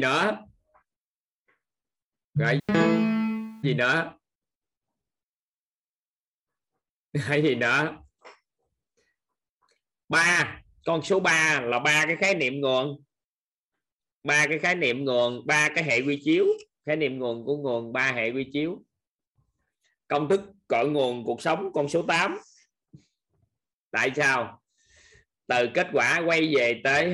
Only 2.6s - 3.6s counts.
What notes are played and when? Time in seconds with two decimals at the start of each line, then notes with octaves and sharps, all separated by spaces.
2.69 G#3
2.74 E3
2.80 A3